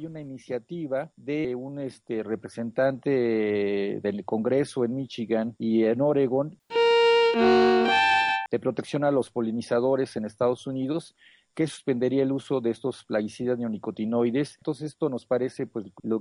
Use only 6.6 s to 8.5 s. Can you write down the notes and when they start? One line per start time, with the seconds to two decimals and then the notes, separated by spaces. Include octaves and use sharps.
6.73 A#4
7.37 A#3 F#4
7.87 G5 A5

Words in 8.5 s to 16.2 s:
de protección a los polinizadores en Estados Unidos que suspendería el uso de estos plaguicidas neonicotinoides. Entonces esto nos parece pues lo